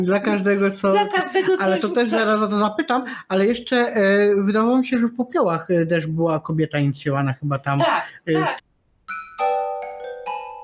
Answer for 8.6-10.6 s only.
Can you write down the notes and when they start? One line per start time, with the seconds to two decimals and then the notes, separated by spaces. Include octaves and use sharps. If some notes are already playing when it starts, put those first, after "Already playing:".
9.08 E6 F#6 D7 D#7
9.38 B4 D5 G5 A5 D#6 E6
9.82 F#5
10.00 B4 C5
10.26 G#5 A5 B5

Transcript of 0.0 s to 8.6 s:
Dla każdego co. dla każdego coś. Ale to też coś- zaraz o to zapytam, ale jeszcze e, wydawało mi się, że w popiołach e, też była kobieta inicjowana chyba tam. Tak, E, tak.